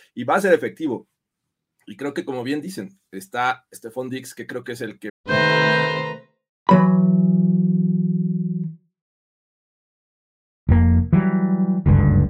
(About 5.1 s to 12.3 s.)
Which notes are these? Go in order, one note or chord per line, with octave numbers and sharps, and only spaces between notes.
C3 D#3 A3 B4 C5 A#5 G6
E3 F#3 B5
F1 F2 A#3
E3 F#3 G3
F#1 C#2 G2 D3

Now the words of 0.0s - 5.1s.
y va a ser efectivo. Y creo que, como bien dicen, está Stephon Dix, que creo que es el que